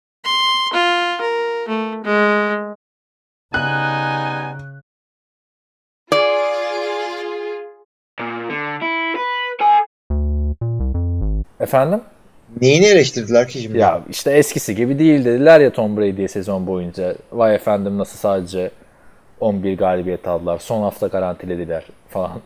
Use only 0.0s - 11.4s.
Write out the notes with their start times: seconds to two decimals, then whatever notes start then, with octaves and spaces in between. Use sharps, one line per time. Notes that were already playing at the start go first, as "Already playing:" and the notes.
0.24 C6
0.74 F4
1.21 A#4
1.68 A3
2.04 G#3
3.54 C#3 G3 B3 D#4 G#5 F#6
6.12 F4 G#4 D5
8.19 A#2
8.50 D3
8.82 E4
9.16 B4
9.61 A4 G#5
10.10 D2
10.61 A#2
10.80 C2
10.94 F2
11.21 G#1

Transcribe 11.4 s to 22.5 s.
Efendim? Neyini eleştirdiler ki şimdi? Ya işte eskisi gibi değil dediler ya Tom Brady'ye sezon boyunca. Vay efendim nasıl sadece 11 galibiyet aldılar. Son hafta garantilediler falan.